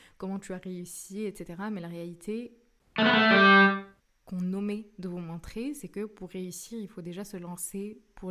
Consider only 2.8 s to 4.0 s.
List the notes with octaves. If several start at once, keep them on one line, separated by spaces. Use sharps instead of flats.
A3
B3
A3
G3